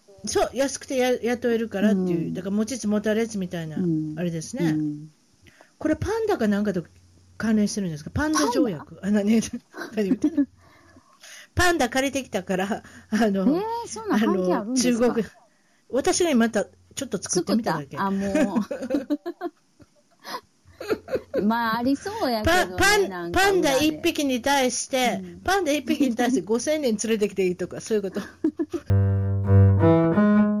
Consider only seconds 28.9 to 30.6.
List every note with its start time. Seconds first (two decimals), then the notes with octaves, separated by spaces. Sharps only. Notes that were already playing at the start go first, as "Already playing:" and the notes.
Already playing: G2
29.45 G2
29.80 E3
30.14 G#3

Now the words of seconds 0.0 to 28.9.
そう、安くてや雇えるからっていう、うん。だから持ちつ持たれつみたいな、うん。あれですね。うん。これパンダかなんかと関連してるんですか？パンダ条約？あ、のパンダ借りてきたから、あの、あるんですか？中国、私が今またちょっと作ってみただけ。あ、もう。まあ、ありそうやけど、ね。パパンパンダ裏で1匹に対して、うんパンダ1匹に対して5000人連れてきていいとか、そういうこと。